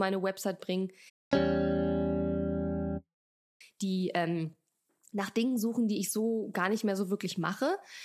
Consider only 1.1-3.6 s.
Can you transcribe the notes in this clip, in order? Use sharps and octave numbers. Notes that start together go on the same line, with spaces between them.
E2 G3 C#4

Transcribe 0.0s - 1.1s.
meine Website bringen,